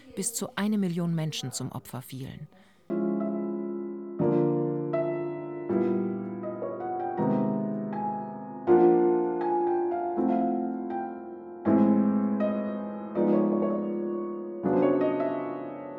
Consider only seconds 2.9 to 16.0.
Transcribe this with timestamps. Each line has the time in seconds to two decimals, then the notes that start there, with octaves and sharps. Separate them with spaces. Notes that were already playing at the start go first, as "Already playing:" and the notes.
Already playing: F3 G#3 C#4 E4 E5
3.20 E5
4.19 D3 F3 A#3 D5
4.93 E5
5.69 A#2 G3 B3 E4
6.43 D#5
6.62 C#5
6.80 F#5
7.00 G5
7.17 C3 D#3 G#3 B3 A#5
7.93 G#5
8.67 F3 A#3 D4 F4 F#5
9.41 G#5
9.67 G5
9.91 F5
10.16 F3 A3 C4 E4 F#5
10.29 F5
10.40 F#5
10.90 G5
11.65 A2 E3 G#3 C4 E4 G#5
12.40 D#5
13.15 F3 G#3 B3 D#4 D5
13.33 C#5
13.52 C#5
13.62 C#5
13.70 D5
14.63 C#3 F#3 B3 D4
14.73 C5
14.82 C#5
15.01 D#5
15.20 E5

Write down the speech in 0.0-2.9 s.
bis zu eine Million Menschen zum Opfer fielen.